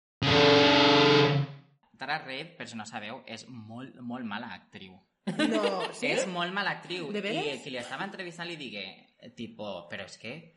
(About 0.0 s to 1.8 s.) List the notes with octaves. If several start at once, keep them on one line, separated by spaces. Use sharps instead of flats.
C#3 A4